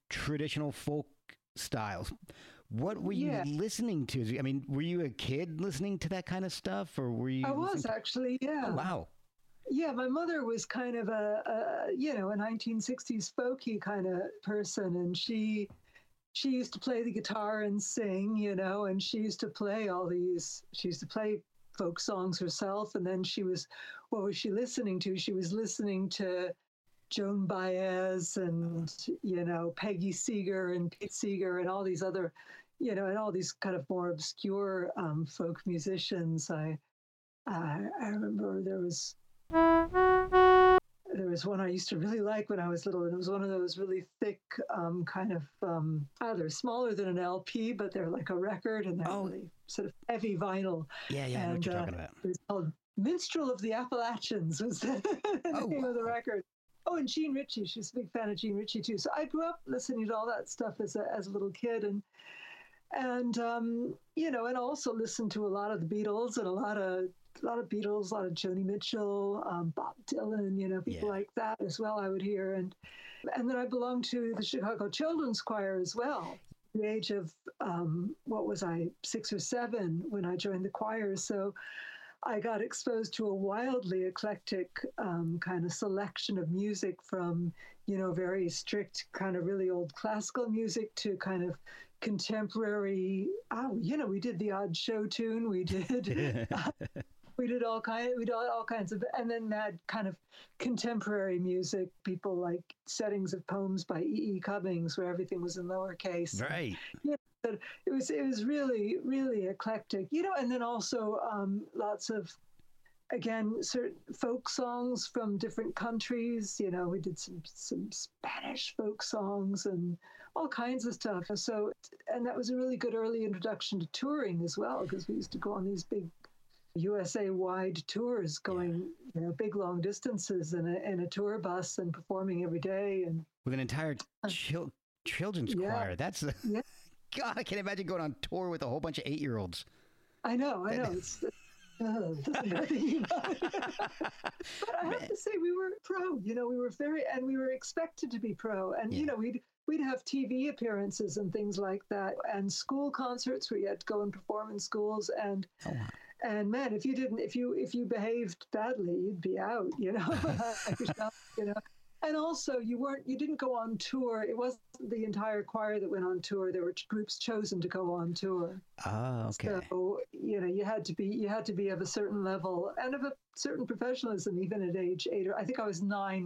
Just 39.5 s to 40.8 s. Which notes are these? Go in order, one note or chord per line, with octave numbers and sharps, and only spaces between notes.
E4
F#4
F#4